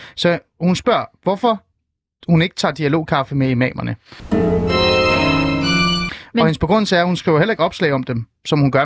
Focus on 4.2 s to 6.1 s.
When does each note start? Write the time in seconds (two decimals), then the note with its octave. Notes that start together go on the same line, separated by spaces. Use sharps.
4.31 F2 G#2 G#3 A3
4.69 C4 D#4 F#4 C6 E6
5.09 D#3 C#4 E4
5.62 F3 D6 F#6